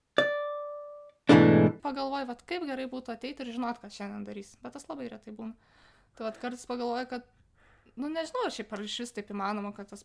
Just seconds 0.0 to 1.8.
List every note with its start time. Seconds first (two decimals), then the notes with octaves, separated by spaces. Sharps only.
0.18 D5
1.29 G#2 B2 E3 G#3 A3 D4